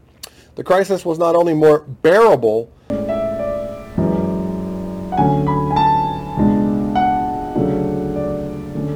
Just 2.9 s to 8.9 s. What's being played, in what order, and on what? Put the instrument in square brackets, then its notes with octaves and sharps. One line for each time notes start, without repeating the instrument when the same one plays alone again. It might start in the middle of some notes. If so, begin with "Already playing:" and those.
Already playing: [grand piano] A2 G#3 C#4 D5
E5
D5
F#2 E3 G#3
F#5
D2 D3 F#3 C#4 G#5
B5
G#5
A5
C#2 B2 G#3 D4
F#5
D2 C#3 F#3 A3 D4
D5
D3 A3 C#4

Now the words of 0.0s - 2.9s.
The crisis was not only more bearable,